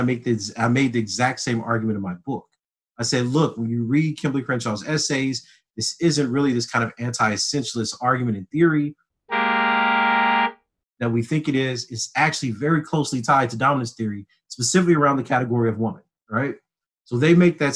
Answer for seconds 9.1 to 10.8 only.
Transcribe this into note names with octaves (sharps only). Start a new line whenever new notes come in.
G#3 A#3 G4 A#4